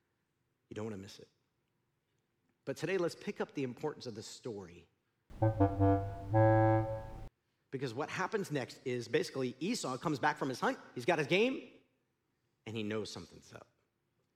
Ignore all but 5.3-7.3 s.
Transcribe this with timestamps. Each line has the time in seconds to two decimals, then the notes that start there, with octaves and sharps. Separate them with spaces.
5.42 A2
5.60 G2
5.78 G2
6.32 A2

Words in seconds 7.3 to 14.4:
Because what happens next is basically Esau comes back from his hunt, he's got his game, and he knows something's up.